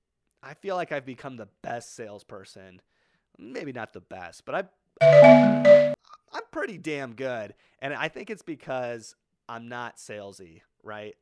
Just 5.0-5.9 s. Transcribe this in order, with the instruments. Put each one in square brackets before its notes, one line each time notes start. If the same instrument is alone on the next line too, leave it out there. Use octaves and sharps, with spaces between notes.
[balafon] D3 E5
D5
B3 E5
G#3
G#3 D5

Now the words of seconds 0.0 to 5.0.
I feel like I've become the best salesperson. Maybe not the best, but I